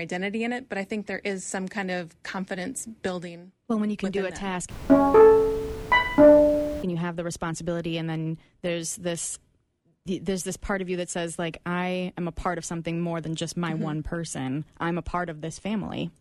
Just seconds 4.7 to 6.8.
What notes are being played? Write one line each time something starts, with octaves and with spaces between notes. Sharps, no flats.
C#4
A4
B5
D4